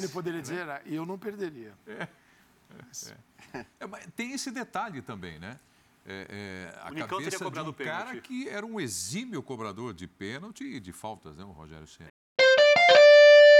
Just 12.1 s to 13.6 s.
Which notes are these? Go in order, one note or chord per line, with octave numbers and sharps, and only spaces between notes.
C5
D5
F5
C5
D5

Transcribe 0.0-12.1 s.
Ele poderia né? dizer, era, eu não perderia. É. É. É, mas tem esse detalhe também, né? É, é, a O Nicão teria cabeça de cobrado um o pênalti. cara que era um exímio cobrador de pênalti e de faltas, né, o Rogério Senna?